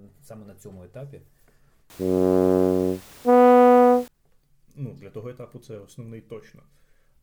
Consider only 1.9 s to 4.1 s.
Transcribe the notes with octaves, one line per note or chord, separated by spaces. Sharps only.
F#2
B3